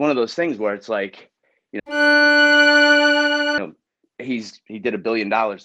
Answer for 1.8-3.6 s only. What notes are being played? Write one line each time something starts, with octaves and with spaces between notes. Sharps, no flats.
D4 F#6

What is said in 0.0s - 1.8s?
one of those things where it's like you